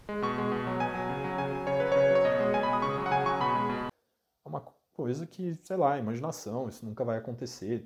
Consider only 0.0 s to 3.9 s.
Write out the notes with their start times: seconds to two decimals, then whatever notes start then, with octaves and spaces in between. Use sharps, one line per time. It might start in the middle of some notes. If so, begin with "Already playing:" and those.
0.09 G#3
0.22 B2 C#6
0.38 G#3
0.52 B2
0.67 F#3
0.80 B2 G#5
0.95 F#3
1.09 C#3
1.24 F#3
1.38 C#3 G#5
1.52 F#3
1.67 C#3 C#5
1.80 F#3 B4
1.92 C#3 C#5
2.11 F#3 C#5
2.25 B2 D#5
2.40 G#3
2.54 B2 G#5
2.63 B5
2.69 G#3 D#6
2.82 C#3 C#6
2.98 F#3
3.06 F#5
3.11 C#3 G#5
3.26 F#3 C#6
3.40 B2 B5
3.55 G#3
3.69 B2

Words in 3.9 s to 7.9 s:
uma coisa que, sei lá, imaginação, isso nunca vai acontecer.